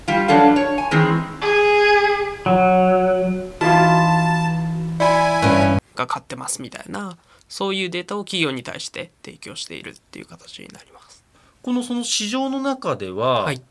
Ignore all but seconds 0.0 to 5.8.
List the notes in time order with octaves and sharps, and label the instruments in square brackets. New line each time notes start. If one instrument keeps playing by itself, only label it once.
[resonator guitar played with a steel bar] G3 F4
G2 F#3 D4 A4 F5
C#5
G#5
D#3 E3 G#3 C4
[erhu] G#4
[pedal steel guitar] F#3
[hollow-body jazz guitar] E3 D#4 F4 [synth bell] F#4 [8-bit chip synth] A5
[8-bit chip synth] E4 G#5 [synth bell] D5 B5
[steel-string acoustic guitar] G2 C#4 [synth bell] D#7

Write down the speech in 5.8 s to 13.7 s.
が買ってますみたいな、そういうデータを企業に対して提供しているっていう形になります。このその市場の中では、はい。